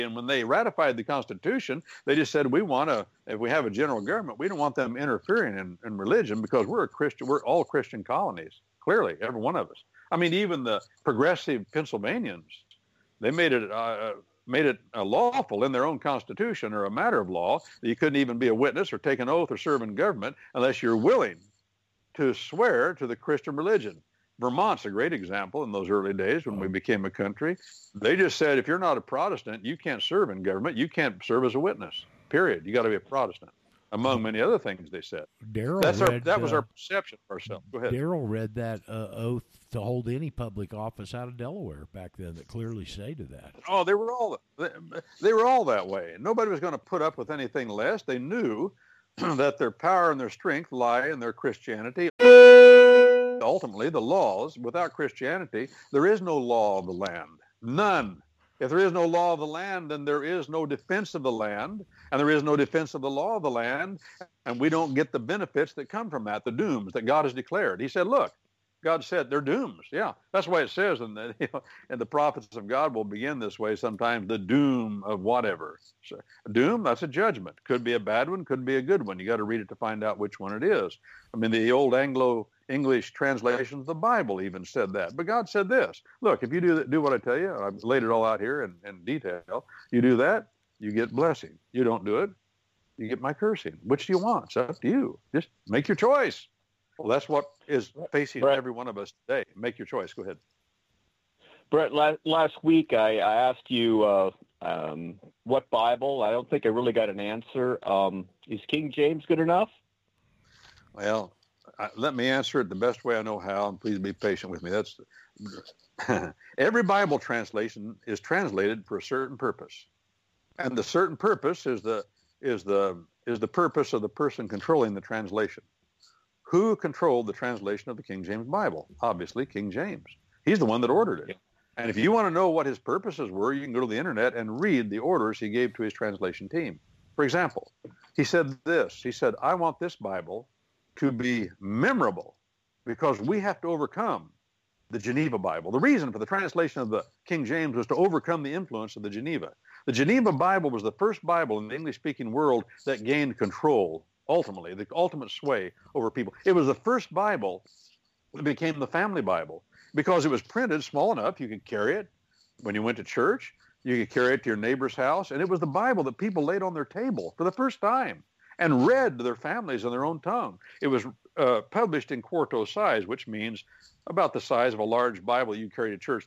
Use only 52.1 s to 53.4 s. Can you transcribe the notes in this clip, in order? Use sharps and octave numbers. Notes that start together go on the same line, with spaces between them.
B3 B4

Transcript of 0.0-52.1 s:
And when they ratified the Constitution, they just said, we want to, if we have a general government, we don't want them interfering in, in religion because we're a Christian, we're all Christian colonies. Clearly, every one of us. I mean, even the progressive Pennsylvanians, they made it uh, made it uh, lawful in their own constitution or a matter of law that you couldn't even be a witness or take an oath or serve in government unless you're willing to swear to the Christian religion. Vermont's a great example in those early days when we became a country. They just said if you're not a Protestant, you can't serve in government. You can't serve as a witness. Period. You got to be a Protestant. Among many other things, they said. Daryl that was uh, our perception of ourselves. Go ahead. Daryl read that uh, oath to hold any public office out of Delaware back then that clearly stated that. Oh, they were all they, they were all that way. Nobody was going to put up with anything less. They knew that their power and their strength lie in their Christianity.